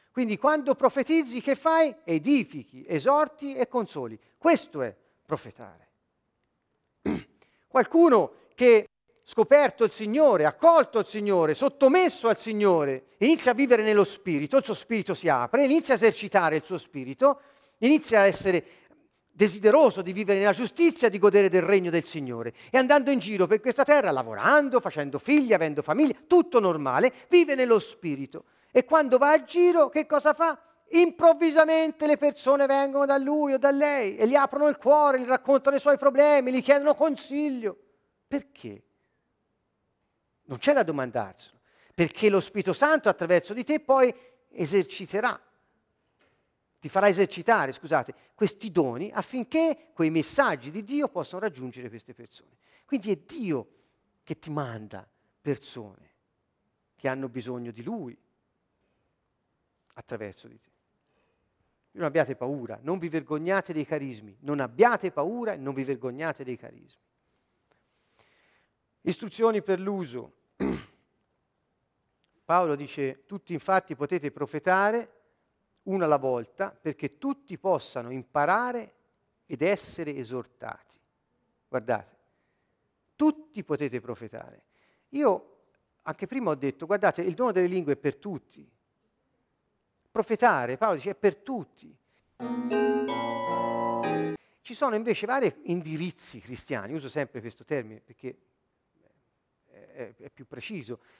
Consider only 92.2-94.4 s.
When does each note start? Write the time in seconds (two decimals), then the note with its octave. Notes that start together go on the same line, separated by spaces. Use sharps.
92.40 B2 A#3 D#4
92.70 C4 G#4 A#4 E5
93.08 A#2 C#4 D4 C#5 A5 B5
93.47 A#2 F3 C#4 E4
94.03 E3 C4 D#4 G4 G#4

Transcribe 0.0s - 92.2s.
Quindi quando profetizzi che fai? Edifichi, esorti e consoli. Questo è profetare. Qualcuno che scoperto il Signore, accolto il Signore, sottomesso al Signore, inizia a vivere nello Spirito, il suo Spirito si apre, inizia a esercitare il suo Spirito, inizia a essere desideroso di vivere nella giustizia, di godere del regno del Signore. E andando in giro per questa terra, lavorando, facendo figli, avendo famiglia, tutto normale, vive nello spirito. E quando va a giro, che cosa fa? Improvvisamente le persone vengono da lui o da lei e gli aprono il cuore, gli raccontano i suoi problemi, gli chiedono consiglio. Perché? Non c'è da domandarselo. Perché lo Spirito Santo attraverso di te poi eserciterà ti farà esercitare, scusate, questi doni affinché quei messaggi di Dio possano raggiungere queste persone. Quindi è Dio che ti manda persone che hanno bisogno di Lui attraverso di te. Non abbiate paura, non vi vergognate dei carismi, non abbiate paura e non vi vergognate dei carismi. Istruzioni per l'uso. Paolo dice, tutti infatti potete profetare, una alla volta, perché tutti possano imparare ed essere esortati. Guardate, tutti potete profetare. Io anche prima ho detto, guardate, il dono delle lingue è per tutti. Profetare, Paolo dice, è per tutti.